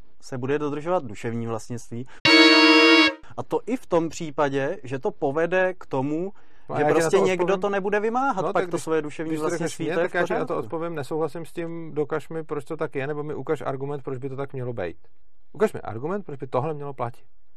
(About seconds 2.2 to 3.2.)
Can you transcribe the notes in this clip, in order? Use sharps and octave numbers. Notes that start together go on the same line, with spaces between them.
D#4 E4 A#4 C#5